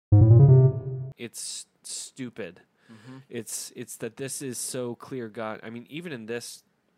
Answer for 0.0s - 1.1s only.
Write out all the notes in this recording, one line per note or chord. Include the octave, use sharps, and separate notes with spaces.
G#2
A2
A#2
C#3
C3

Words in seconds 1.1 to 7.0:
It's stupid. Mm-hmm. It's it's that this is so clear God. I mean, even in this